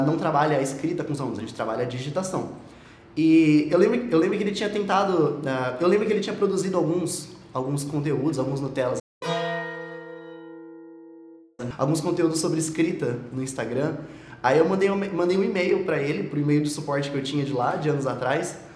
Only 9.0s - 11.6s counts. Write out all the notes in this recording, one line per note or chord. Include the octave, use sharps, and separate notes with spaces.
E3 A#4 B4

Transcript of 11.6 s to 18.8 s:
né? alguns conteúdos sobre escrita no Instagram. Aí eu mandei um, mandei um e-mail para ele, pro e-mail de suporte que eu tinha de lá, de anos atrás,